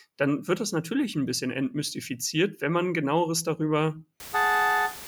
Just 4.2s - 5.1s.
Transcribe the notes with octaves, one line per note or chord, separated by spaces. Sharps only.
G#4 F#5 A5